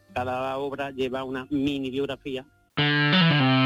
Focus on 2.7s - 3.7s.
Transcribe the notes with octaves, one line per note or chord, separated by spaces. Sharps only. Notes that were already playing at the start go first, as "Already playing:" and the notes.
D3
F#3
E3
D3
C3